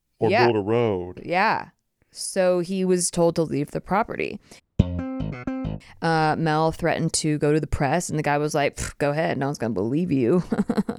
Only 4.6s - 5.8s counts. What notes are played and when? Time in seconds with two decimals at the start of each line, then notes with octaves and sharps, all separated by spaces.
4.79 F2
4.99 C4
5.20 G#1
5.32 B2
5.47 C4
5.64 G#1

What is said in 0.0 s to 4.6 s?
or Yeah. build a road. Yeah. So he was told to leave the property.